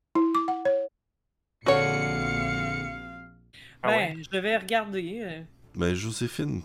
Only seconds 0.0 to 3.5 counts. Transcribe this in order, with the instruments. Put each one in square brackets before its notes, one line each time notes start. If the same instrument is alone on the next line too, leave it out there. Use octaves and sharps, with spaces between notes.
[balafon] E4
D6
F#5
C#5
[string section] A#1 C#7 [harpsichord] D3 [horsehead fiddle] C4 F5 [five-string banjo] F#4 C#5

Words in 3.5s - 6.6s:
Ah Ben, je vais regarder. euh. Mais Joséphine,